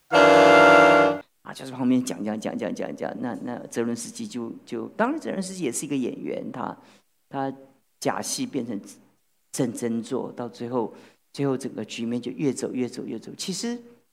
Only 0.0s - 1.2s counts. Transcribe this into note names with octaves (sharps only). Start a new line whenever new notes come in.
F#2 D#3 E3 D4 F5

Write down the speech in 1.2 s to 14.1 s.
啊，就是旁边讲讲讲讲讲讲，那那泽伦斯基就就当然泽伦斯基也是一个演员，他他假戏变成真真做到最后，最后整个局面就越走越走越走，其实。